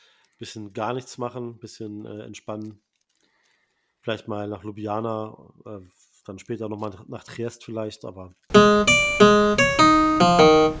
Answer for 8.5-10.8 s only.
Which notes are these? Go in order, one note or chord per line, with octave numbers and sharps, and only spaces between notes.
G#3
D5
G#3
C#5
D#4
F3
D#3